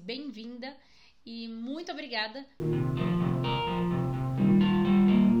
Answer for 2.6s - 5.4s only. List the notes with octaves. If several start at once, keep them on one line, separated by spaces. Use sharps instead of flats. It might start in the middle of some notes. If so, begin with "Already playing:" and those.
Already playing: A#2 D#3
C3
F3
C3
A#4
F3
C3
C3
A#2 D#3 G3
F4
G3
A#3
A#2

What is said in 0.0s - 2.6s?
bem-vinda e muito obrigada